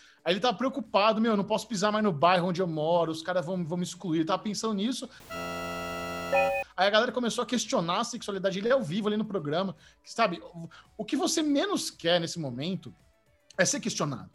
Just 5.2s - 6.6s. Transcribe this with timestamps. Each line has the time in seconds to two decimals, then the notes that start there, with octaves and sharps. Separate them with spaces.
5.30 F2 E5 F6
6.33 C#5 G5 D#7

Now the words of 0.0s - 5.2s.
Aí ele tá preocupado, meu, não posso pisar mais no bairro onde eu moro, os caras vão, vão me excluir. Ele tava pensando nisso.